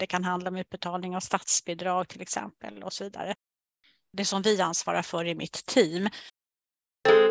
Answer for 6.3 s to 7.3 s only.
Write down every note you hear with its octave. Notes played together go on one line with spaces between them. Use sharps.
G#3 C4 A4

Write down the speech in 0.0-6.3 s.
Det kan handla om utbetalning av statsbidrag till exempel och så vidare det som vi ansvarar för i mitt team,